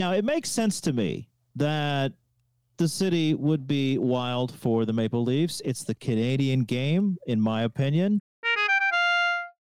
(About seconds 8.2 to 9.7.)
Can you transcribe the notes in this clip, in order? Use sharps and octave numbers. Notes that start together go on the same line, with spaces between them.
A#4
G#4
G5
G5
F5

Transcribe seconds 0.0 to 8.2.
Now it makes sense to me that the city would be wild for the Maple Leafs. It's the Canadian game, in my opinion.